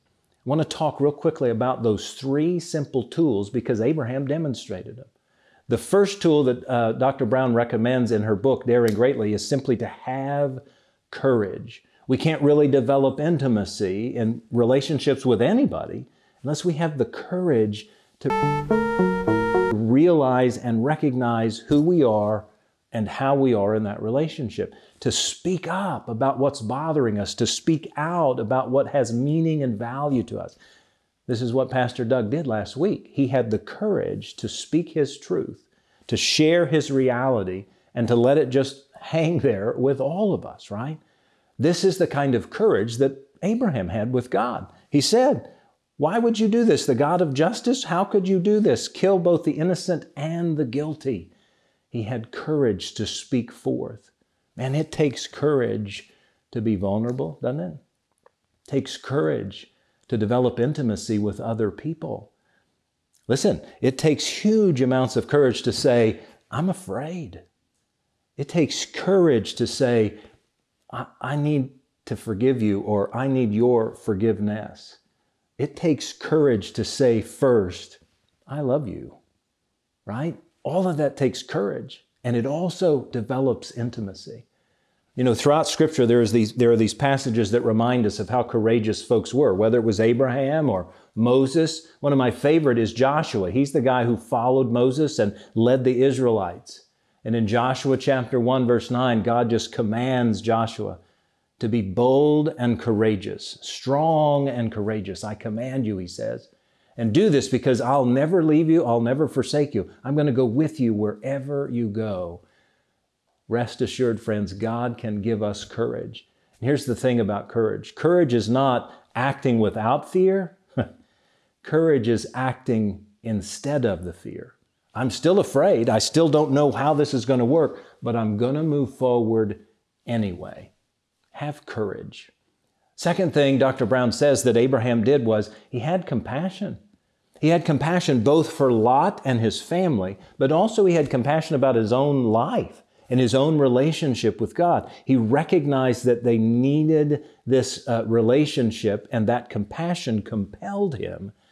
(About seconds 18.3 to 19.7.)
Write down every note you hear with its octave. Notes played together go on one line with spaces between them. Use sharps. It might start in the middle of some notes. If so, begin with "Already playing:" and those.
Already playing: G3 A4
D3
A3 A#4
F#3
A2 A#4
F#3